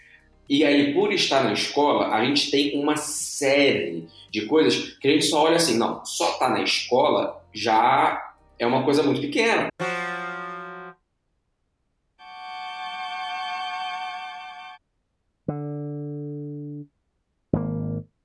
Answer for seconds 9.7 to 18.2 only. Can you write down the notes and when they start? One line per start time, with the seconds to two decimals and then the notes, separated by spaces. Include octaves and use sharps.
9.80 F3 F#3 F#4
12.22 F#5 A5 C#6 D6 G6
15.48 D3
17.53 G#1 A#3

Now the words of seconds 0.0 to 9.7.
E aí, por estar na escola, a gente tem uma série de coisas que a gente só olha assim, não, só tá na escola já é uma coisa muito pequena,